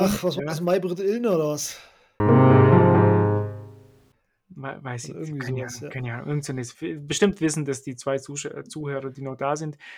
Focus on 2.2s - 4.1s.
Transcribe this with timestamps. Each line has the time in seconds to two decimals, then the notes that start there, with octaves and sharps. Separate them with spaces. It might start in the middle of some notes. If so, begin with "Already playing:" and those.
Already playing: G#2
2.28 C3 A#3
2.50 G#2
2.72 F3
2.95 G#2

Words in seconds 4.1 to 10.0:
Weiß ich, irgendwie kann, sowas, ja, ja. kann ja irgend bestimmt wissen, dass die zwei Zuhörer, die noch da sind.